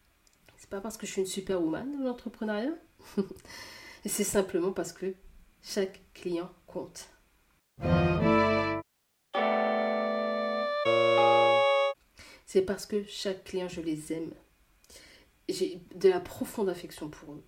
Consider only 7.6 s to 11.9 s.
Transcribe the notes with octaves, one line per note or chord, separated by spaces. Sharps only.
G1 E2 F3 D#5
A3 E4 D5
A3 B3 G4 D5
A#2 C#5
G#4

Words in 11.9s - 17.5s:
C'est parce que chaque client, je les aime. J'ai de la profonde affection pour eux.